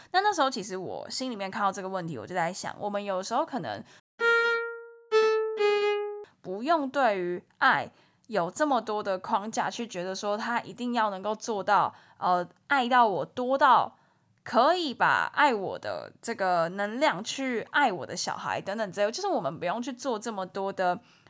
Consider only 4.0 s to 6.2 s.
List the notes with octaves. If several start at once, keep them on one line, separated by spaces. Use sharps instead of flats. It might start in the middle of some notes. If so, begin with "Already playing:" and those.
A#4
A4
G#4